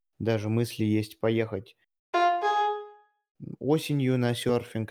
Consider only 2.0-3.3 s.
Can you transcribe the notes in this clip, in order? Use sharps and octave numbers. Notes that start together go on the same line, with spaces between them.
F4
G#4